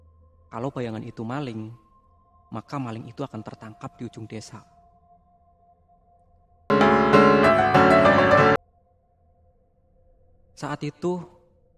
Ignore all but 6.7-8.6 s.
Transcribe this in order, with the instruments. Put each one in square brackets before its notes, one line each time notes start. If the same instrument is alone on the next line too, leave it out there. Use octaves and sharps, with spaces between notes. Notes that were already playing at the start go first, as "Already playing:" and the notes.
Already playing: [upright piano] D2 D3 G#3 C#4
D2
D3 G#3 C#4
G#1 E5
F#5
F#2 D3 A3 C#4 F#5
E5
G#1 D5
C#5
D5
D3 A3 C#4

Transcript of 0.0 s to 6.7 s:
Kalau bayangan itu maling, maka maling itu akan tertangkap di ujung desa.